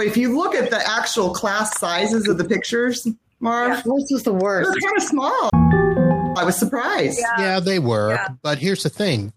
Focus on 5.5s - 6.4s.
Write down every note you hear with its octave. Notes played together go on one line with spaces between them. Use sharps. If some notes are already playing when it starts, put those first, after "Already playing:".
G1 E2 E3 A#3 G#5 C#6
F#4 G4 A6
E3 F#3 B3 C5
G#5